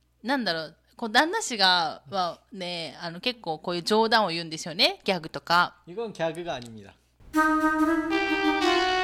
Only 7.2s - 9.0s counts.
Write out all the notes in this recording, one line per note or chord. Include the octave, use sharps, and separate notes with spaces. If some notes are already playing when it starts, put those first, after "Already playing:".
D#4
D#4
D#4
E4
E4 G4
D#4
D#4
F4 F#4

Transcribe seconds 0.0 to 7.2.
なんだろう、こう、旦那氏が、はね、あの、結構こういう冗談を言うんですよね、ギャグとか。 이건 개그가 아닙니다.